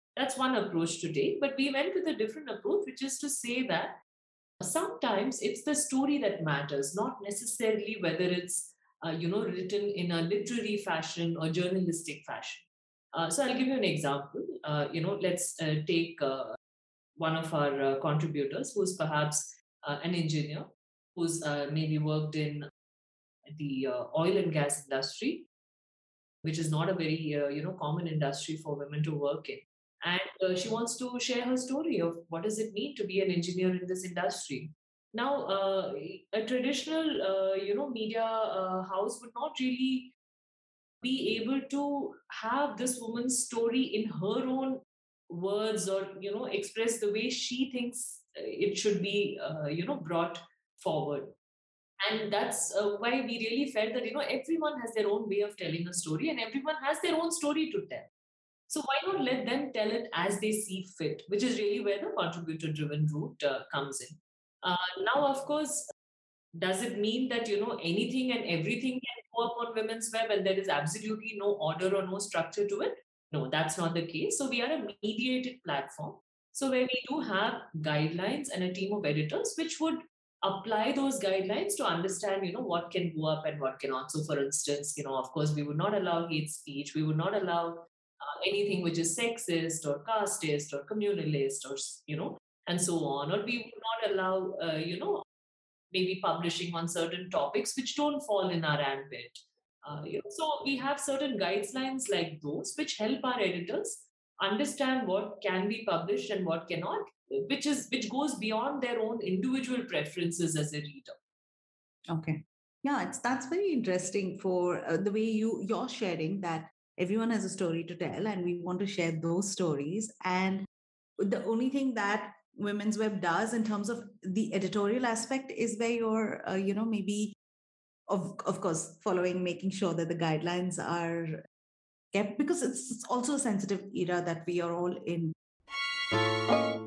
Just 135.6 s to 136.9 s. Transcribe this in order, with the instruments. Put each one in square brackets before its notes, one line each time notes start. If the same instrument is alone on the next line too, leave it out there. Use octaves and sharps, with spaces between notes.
[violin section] C#6 F6 B6
[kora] A2 F4 A4
[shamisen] A#3 C#4 D#5